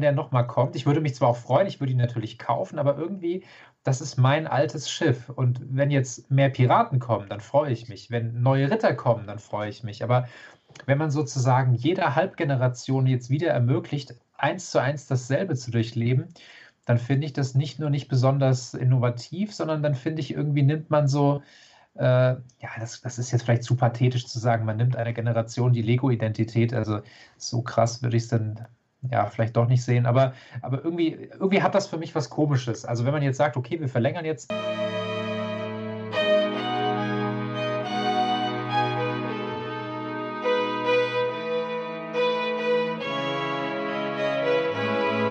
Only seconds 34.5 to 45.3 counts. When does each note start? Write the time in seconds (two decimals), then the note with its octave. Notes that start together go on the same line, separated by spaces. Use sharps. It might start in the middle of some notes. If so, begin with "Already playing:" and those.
Already playing: A2 F#3 A3 E4 D#5
36.12 B2 G#3 D#4 D#5
36.54 F#5
36.97 G#5
37.55 D#5
37.84 B2 G#3 D#4 F#5
38.70 G#5
38.99 B4
39.27 A4
39.57 B2 G#3 D#4
40.42 B4
40.85 B4
41.28 E3 A3 D#4 B4
42.14 B4
42.57 B4
43.00 C#3 E3 G#3 C#4 E4 C#5
43.86 D#5
44.15 D#5
44.43 B4
44.72 A2 G#3 C#4 E4 B4